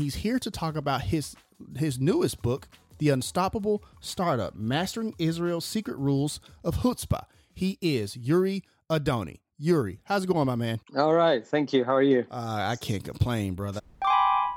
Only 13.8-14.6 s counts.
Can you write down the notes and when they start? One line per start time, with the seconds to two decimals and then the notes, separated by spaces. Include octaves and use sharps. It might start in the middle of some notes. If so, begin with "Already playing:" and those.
14.02 G5
14.05 D6
14.07 C6
14.10 G#5
14.13 B5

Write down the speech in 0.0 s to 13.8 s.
he's here to talk about his his newest book, The Unstoppable Startup: Mastering Israel's Secret Rules of Chutzpah. He is Yuri Adoni. Yuri, how's it going, my man? All right, thank you. How are you? Uh, I can't complain, brother.